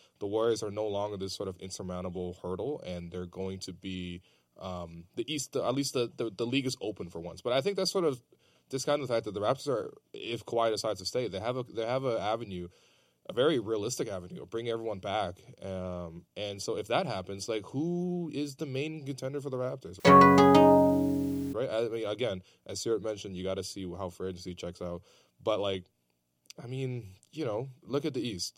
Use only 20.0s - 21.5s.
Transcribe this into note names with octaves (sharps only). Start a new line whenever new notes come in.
F#2 C#3 F#3 B3 C#5
B4
G#4
D#4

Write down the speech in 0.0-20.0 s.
the Warriors are no longer this sort of insurmountable hurdle, and they're going to be um, the East. At least the, the the league is open for once. But I think that's sort of discounting the fact that the Raptors are, if Kawhi decides to stay, they have a they have an avenue a very realistic avenue of bringing everyone back. Um, and so if that happens, like who is the main contender for the Raptors,